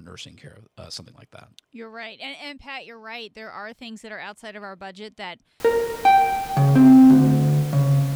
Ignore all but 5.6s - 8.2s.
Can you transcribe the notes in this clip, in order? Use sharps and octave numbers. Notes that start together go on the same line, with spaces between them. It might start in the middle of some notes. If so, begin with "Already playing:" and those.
A#4
G5
C#3
C4
D2
C#3